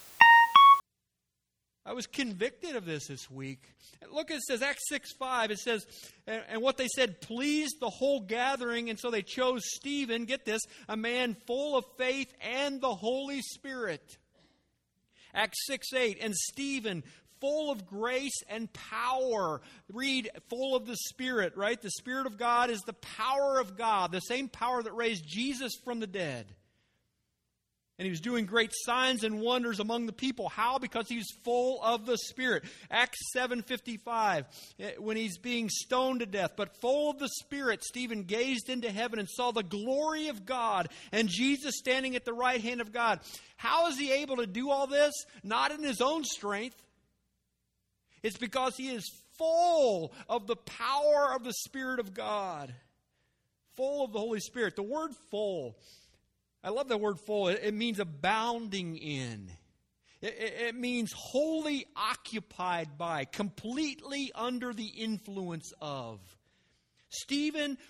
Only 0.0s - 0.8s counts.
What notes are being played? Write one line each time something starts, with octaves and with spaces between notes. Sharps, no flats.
A#5
C#6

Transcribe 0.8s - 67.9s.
I was convicted of this this week. Look, it says Acts 6 5. It says, and what they said pleased the whole gathering, and so they chose Stephen, get this, a man full of faith and the Holy Spirit. Acts 6 8, and Stephen, full of grace and power. Read, full of the Spirit, right? The Spirit of God is the power of God, the same power that raised Jesus from the dead. And he was doing great signs and wonders among the people. How? Because he's full of the Spirit. Acts 7.55, eh, when he's being stoned to death. But full of the Spirit, Stephen gazed into heaven and saw the glory of God and Jesus standing at the right hand of God. How is he able to do all this? Not in his own strength. It's because he is full of the power of the Spirit of God. Full of the Holy Spirit. The word full I love the word full. It, it means abounding in. It, it means wholly occupied by, completely under the influence of. Stephen